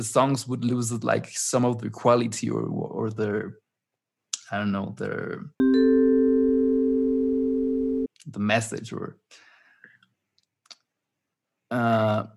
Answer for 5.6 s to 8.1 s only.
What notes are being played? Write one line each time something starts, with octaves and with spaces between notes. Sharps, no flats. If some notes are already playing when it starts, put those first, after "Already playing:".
Already playing: C4 G4
A4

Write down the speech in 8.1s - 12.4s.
the message or uh